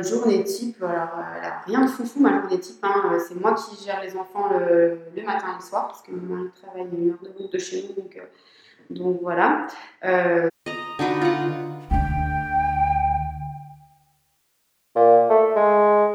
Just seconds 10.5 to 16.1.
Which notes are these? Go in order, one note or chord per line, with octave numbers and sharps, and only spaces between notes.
D#5 A#5
D3 D#4 F#4 B4
F4 F#5
D2 D3 G5
A#2
A3
G#3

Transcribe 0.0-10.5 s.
journée type, alors, rien de foufou, ma journée type, hein, c'est moi qui gère les enfants le, matin et le soir, parce que mon mari travaille une heure de route de chez nous, donc donc voilà, euh,